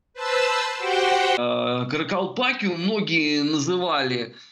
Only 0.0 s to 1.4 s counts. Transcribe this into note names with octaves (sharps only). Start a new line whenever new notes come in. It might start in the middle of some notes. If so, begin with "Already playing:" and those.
B4 C5 A5 E6
F#4 G4 C5 F#5 G5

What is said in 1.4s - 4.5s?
Каракалпакию многие называли